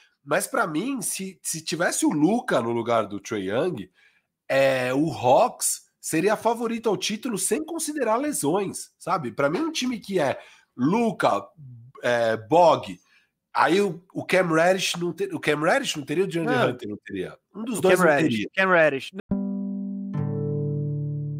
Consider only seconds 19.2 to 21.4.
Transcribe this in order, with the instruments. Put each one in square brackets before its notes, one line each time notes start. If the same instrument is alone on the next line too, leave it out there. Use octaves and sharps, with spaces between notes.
[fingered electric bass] G3 B3
[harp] A2 D3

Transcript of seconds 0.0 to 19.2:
mas para mim, se, se tivesse o Luca no lugar do Trey Young, é, o Hawks seria favorito ao título sem considerar lesões, sabe? Para mim, um time que é Luca, é, Bog, aí o, o Cam Reddish não ter, o Cam Reddish não teria, o DeAndre ah, Hunter não teria. Um dos dois Cam não Reddish, teria. Cam Reddish.